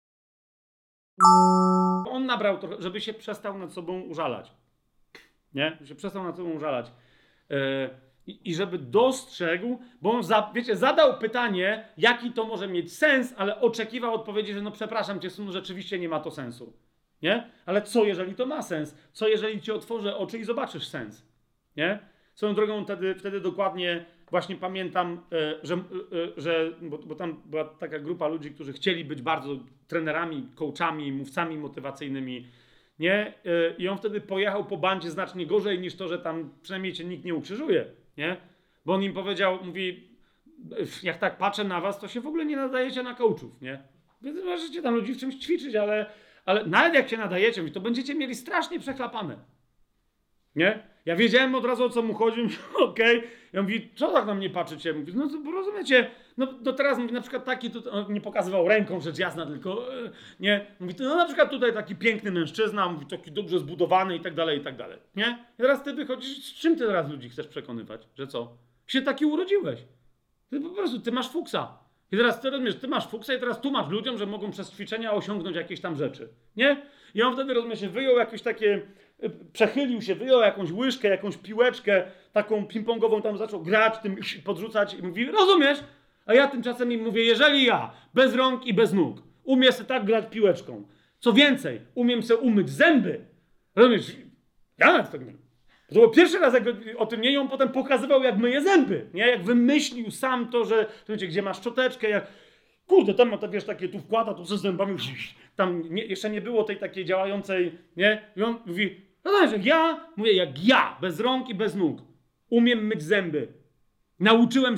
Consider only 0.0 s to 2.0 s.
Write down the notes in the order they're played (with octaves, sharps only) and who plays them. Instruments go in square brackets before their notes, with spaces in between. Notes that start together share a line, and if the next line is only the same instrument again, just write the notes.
[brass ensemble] F#3 [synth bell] A5 D6 E6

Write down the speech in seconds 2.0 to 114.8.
on nabrał trochę, żeby się przestał nad sobą użalać. Nie? Żeby się przestał nad sobą użalać. Yy, I żeby dostrzegł, bo on, za, wiecie, zadał pytanie, jaki to może mieć sens, ale oczekiwał odpowiedzi, że no przepraszam cię, synu, rzeczywiście nie ma to sensu. Nie? Ale co, jeżeli to ma sens? Co, jeżeli ci otworzę oczy i zobaczysz sens? Nie? Swoją drogą wtedy, wtedy dokładnie właśnie pamiętam, e, że, e, że bo, bo, tam była taka grupa ludzi, którzy chcieli być bardzo trenerami, coachami, mówcami motywacyjnymi, nie? E, I on wtedy pojechał po bandzie znacznie gorzej niż to, że tam przynajmniej cię nikt nie ukrzyżuje, nie? Bo on im powiedział, mówi, jak tak patrzę na was, to się w ogóle nie nadajecie na coachów, nie? Więc możecie tam ludzi w czymś ćwiczyć, ale, ale nawet jak się nadajecie, to będziecie mieli strasznie przechlapane. Nie? Ja wiedziałem od razu o co mu chodzi, okej. Okay. Ja mówię, co tak na mnie patrzycie? Mówi, no bo rozumiecie, no, no teraz mówi, na przykład taki, tu, on nie pokazywał ręką, rzecz jasna, tylko e, nie. Mówi, no na przykład tutaj taki piękny mężczyzna, mówi, taki dobrze zbudowany i tak dalej, i tak dalej. Nie? I teraz ty wychodzisz, z czym ty teraz ludzi chcesz przekonywać? Że co? Się taki urodziłeś. Ty po prostu, ty masz fuksa. I teraz ty rozumiesz, ty masz fuksa i teraz tu masz ludziom, że mogą przez ćwiczenia osiągnąć jakieś tam rzeczy. Nie? I on wtedy, rozumiesz, wyjął jakieś takie przechylił się, wyjął jakąś łyżkę, jakąś piłeczkę, taką ping-pongową tam zaczął grać, tym podrzucać i mówi, rozumiesz? A ja tymczasem im mówię, jeżeli ja, bez rąk i bez nóg, umiem sobie tak grać piłeczką, co więcej, umiem sobie umyć zęby, rozumiesz? Ja nawet tak to był pierwszy raz, jak o tym nie, i on potem pokazywał, jak myje zęby, nie? Jak wymyślił sam to, że, wiecie, gdzie masz szczoteczkę, jak, kurde, tam ma, tak, wiesz, takie, tu wkłada, tu ze zębami, tam nie, jeszcze nie było tej takiej działającej, nie? I on mówi, no dobrze, ja, mówię, jak ja, bez rąk i bez nóg, umiem myć zęby, nauczyłem